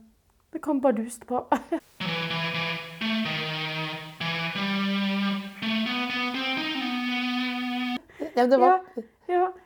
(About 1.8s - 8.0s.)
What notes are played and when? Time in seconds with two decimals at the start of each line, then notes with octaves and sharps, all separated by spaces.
2.01 F#3
2.06 E3
2.30 E3
2.54 E3
3.02 A3
3.25 D#3
4.21 E3
4.55 G3
5.62 A3
5.86 B3
6.10 B3
6.35 C4
6.58 D#4
6.75 C4
6.81 B3